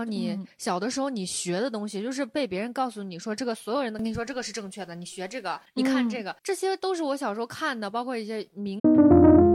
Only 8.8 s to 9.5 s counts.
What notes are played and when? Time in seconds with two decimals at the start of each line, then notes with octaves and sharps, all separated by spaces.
8.84 B3 D#4
8.98 D4
9.11 F2 F4
9.24 D#4
9.38 G#3 F4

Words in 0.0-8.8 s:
你小的时候你学的东西，就是被别人告诉你说这个，所有人都跟你说这个是正确的，你学这个，你看这个，这些都是我小时候看的，包括一些名。